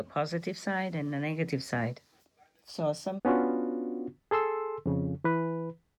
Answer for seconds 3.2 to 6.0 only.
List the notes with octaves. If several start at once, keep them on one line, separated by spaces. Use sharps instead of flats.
B3 C#4 D4 F4 F#4
G#4 A4 C6 E6
F2 C#3
E3 B4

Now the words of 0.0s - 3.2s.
positive side and the negative side. So some